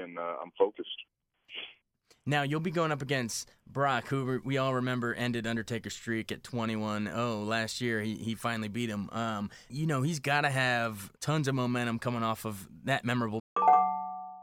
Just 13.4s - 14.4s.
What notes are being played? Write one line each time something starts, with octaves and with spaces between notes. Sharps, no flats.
D6
A5
F#5
D6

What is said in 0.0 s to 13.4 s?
and uh, I'm focused. Now you'll be going up against Brock, who we all remember ended Undertaker's streak at 21-0 last year. He he finally beat him. Um, you know he's got to have tons of momentum coming off of that memorable